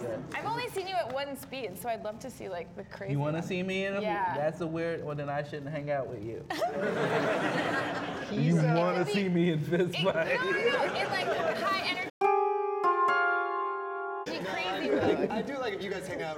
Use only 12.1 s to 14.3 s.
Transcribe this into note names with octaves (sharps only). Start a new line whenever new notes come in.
G4 G#4
F4
C#5 F5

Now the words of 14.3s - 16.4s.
crazy. I do like if you guys hang out.